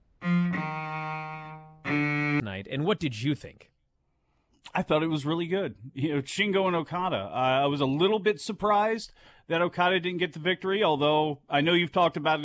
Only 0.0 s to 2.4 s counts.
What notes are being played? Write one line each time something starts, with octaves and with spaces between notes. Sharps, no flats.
F3
D#3
D3